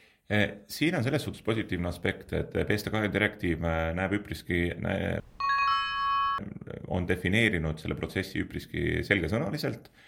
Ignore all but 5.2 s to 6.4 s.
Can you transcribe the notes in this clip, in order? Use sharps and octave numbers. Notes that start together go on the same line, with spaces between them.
C#6
G#6
C#6
E6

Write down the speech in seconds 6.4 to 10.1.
on defineerinud selle protsessi üpriski selgesõnaliselt,